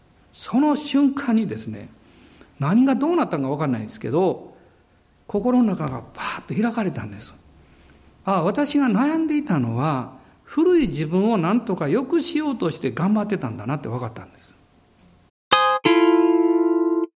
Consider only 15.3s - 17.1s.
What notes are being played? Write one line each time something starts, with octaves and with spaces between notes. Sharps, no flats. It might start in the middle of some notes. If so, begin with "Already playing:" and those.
C5 G#5 D#6
E4 F4 A4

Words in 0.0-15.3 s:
その瞬間にですね何がどうなったのか分かんないんですけど心の中がパーッと開かれたんです。ああ私が悩んでいたのは古い自分を何とか良くしようとして頑張ってたんだなって分かったんです。